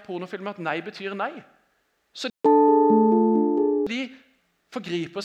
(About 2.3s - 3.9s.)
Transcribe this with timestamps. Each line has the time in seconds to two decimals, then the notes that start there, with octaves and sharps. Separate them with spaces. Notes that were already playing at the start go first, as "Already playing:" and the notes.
2.45 D4 A4 A5
2.68 G#4
2.90 A3
3.12 F4
3.35 D4
3.57 G#4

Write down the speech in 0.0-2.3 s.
pornofilmene, at nei betyr nei. Så